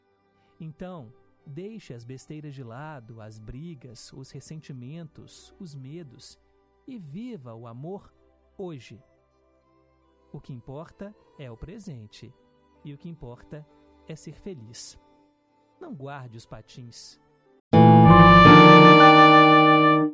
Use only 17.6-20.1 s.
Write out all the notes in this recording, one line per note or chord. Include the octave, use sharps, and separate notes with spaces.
A#2 E3 A3
G#1 F3 D5 C6
D3 D#3 F3 G3 A#3 D4
G5 F#6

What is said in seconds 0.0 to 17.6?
Então, deixe as besteiras de lado, as brigas, os ressentimentos, os medos e viva o amor hoje. O que importa é o presente e o que importa é ser feliz. Não guarde os patins.